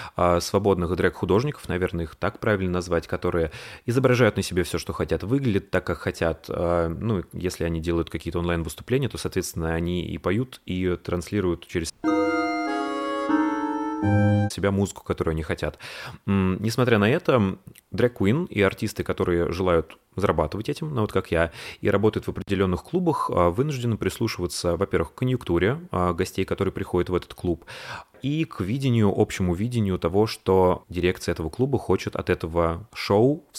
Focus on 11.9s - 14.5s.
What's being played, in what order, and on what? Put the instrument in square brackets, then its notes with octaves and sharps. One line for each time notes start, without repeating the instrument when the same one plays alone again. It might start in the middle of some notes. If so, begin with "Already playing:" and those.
[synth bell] D#4 D#6 [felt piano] E4 B4 [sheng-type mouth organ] F5
[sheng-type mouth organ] C#4 G#4 C#5
[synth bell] D4 D#4 [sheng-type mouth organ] A4
[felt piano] G#2 [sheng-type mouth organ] G5